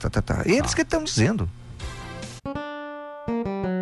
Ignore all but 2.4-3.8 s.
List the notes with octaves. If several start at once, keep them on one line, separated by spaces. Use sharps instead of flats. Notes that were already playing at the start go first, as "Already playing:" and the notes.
C#4
D4
A#3
G3
F#3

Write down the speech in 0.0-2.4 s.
tá, tá, tá. Eles que estão dizendo.